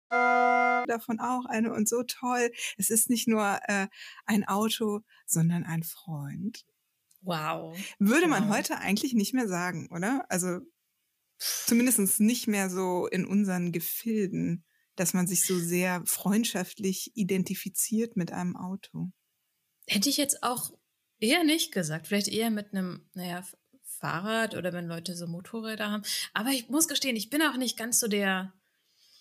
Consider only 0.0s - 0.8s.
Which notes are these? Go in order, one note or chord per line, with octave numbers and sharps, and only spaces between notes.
B3 F5